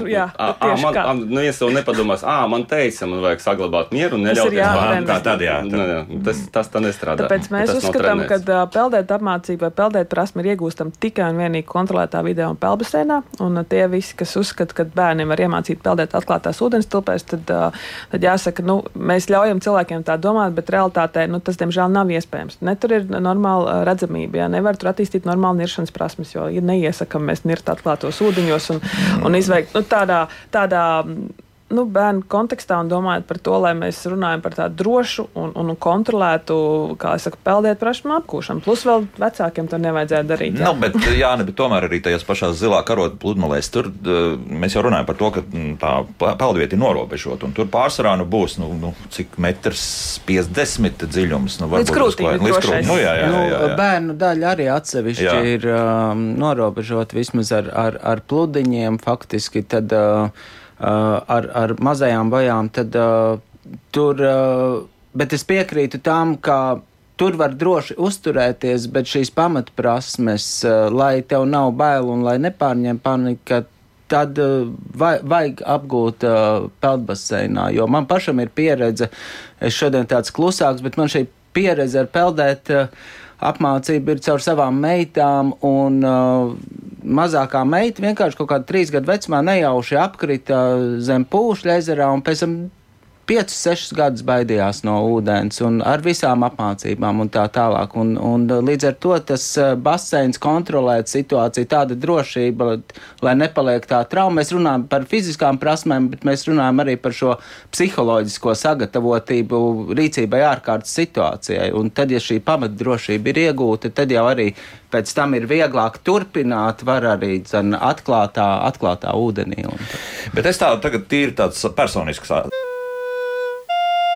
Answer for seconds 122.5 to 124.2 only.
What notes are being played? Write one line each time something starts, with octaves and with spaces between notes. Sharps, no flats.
C5
B4
F5